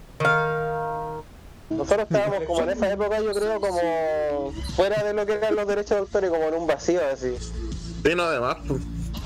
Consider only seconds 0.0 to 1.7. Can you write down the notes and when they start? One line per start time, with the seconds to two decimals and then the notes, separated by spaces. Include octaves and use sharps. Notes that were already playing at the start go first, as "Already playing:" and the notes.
0.20 D#3 F5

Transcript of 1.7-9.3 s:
Nosotros estábamos como en esa época, yo creo, como fuera de lo que eran los derechos de autor y como en un vacío así. Sí, no, además. pues.